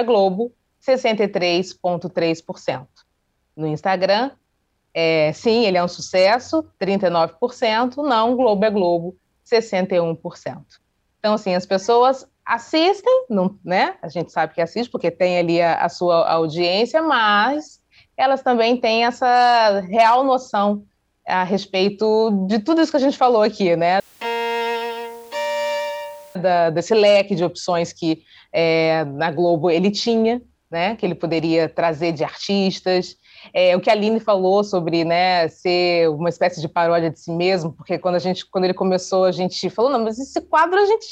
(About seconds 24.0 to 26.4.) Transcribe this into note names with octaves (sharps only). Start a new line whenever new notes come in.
A#3
D5 A#5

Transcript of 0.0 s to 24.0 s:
Globo, 63,3%. No Instagram, é, sim, ele é um sucesso, 39%. Não, Globo é Globo, 61%. Então, assim, as pessoas assistem, não, né? A gente sabe que assiste porque tem ali a, a sua audiência, mas elas também têm essa real noção a respeito de tudo isso que a gente falou aqui, né?